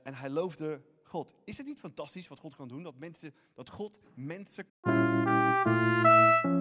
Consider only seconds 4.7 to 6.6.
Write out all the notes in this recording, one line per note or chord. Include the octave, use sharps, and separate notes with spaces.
A#2 G3 C#4 E4 F4
G4
A#2 A3 E4 F4
E5
F3 C#4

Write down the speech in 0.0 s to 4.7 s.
en hij loofde God. Is het niet fantastisch wat God kan doen? Dat, mensen, dat God mensen